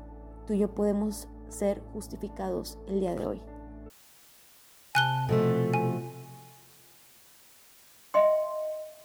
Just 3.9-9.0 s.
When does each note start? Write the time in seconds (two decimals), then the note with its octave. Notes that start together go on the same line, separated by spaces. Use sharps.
4.95 C3 G#5 A5 F#6 G7
5.29 B2 F3 A3 A4
5.74 G#5
8.14 D#5 E5 G5 C6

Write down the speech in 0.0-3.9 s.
tú y yo podemos ser justificados el día de hoy.